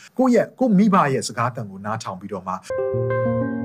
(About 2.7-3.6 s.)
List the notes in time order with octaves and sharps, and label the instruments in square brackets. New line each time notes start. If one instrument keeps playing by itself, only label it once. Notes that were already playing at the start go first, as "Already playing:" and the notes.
Already playing: [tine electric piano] C5
G4
A#2
C5
A#3
C#4